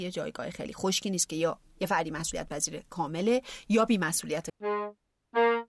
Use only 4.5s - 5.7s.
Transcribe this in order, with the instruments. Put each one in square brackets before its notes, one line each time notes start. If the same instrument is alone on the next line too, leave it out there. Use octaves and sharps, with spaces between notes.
[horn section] G#3
A#3